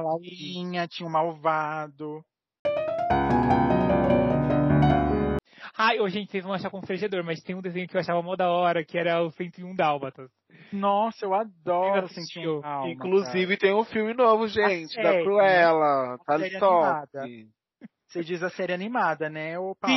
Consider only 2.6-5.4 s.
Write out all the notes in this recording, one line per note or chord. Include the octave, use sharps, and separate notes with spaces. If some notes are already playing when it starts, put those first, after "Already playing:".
D5
D#5
E5
F5
C#2 F#5
B2 G#5
G#5
C#2 G5
F#3 D#5
D#5
C#2 D5
C#5
B2 D5
D3 D#5
D3 D#5
D2
F#5
D2 F5
G#3